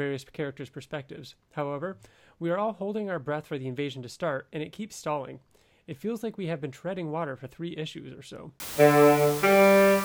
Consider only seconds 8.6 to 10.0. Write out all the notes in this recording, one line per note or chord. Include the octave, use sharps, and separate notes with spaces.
D3
G3